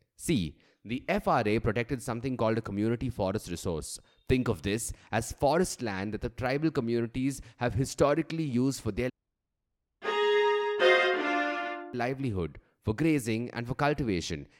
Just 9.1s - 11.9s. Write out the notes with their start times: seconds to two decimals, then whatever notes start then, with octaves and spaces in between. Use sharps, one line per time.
10.05 G#4 A#5
10.78 F4 F#4 C5 D#5 F5
11.15 D4 F4